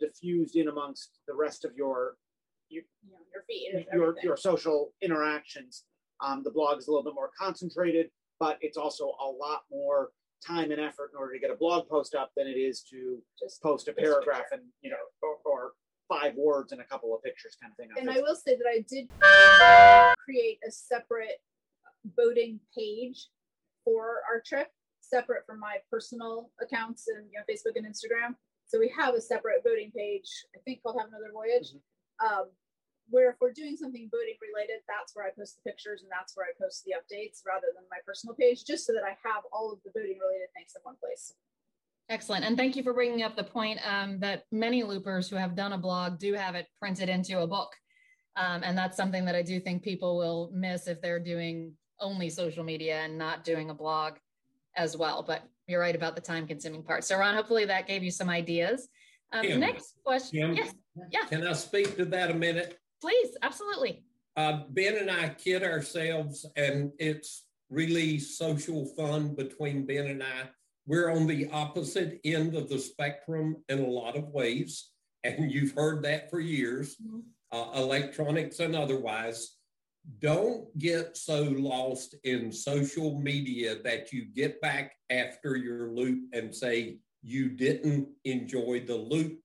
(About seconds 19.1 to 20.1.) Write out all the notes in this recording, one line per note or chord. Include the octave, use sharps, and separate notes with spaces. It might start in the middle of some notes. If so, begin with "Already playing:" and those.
D5 G6
B4 F5